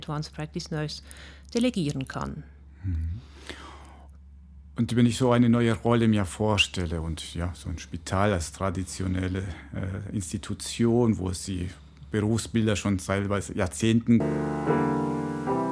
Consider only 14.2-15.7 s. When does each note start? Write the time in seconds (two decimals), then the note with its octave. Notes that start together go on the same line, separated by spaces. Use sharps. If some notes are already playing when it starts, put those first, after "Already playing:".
Already playing: D2 D3 F3 A3 A#4
14.66 E2 D3 G3 A#3
15.47 C3 E3 G3 C4 G4